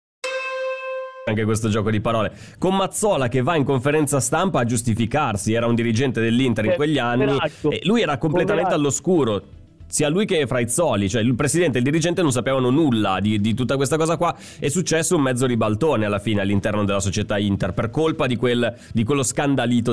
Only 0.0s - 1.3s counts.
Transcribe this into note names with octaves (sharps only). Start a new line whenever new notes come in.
C5